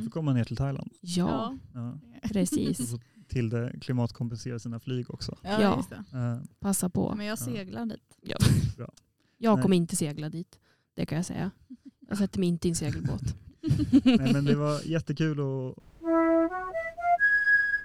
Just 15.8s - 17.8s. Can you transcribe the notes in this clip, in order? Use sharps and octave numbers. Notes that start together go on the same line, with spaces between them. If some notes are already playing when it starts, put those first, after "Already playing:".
E4
F#4
E5
F5
G#6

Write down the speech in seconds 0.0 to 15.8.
får komma ner till Thailand. ja, Ja. precis. Och så till det klimatkompensera sina flyg också. Ja, Ja. just det. Eh, Passa på. Men jag seglar dit. Jag Nej. kommer inte segla dit. Det kan jag säga. Jag sätter mig inte i en segelbåt. Nej, men det var jättekul att,